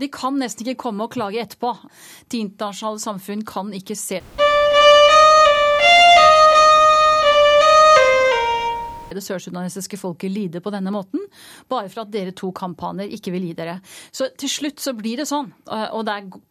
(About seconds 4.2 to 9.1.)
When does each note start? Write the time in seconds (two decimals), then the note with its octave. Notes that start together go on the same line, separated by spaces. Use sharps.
4.38 D5
4.73 D5
5.09 D#5
5.45 D5
5.81 F5
6.16 D#5
6.53 D#5
7.24 D5
7.61 D#5
7.96 C5
8.32 A#4